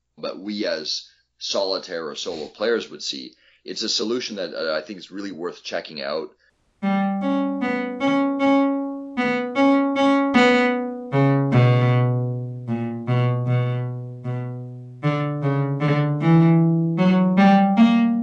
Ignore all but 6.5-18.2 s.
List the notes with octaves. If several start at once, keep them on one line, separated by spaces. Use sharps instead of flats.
G3
C#4
B3
C#4
C#4
B3
C#4
C#4
B3
C#3
B2
A#2
B2
B2
B2
D3
C#3
D3
E3
F#3
G3
A#3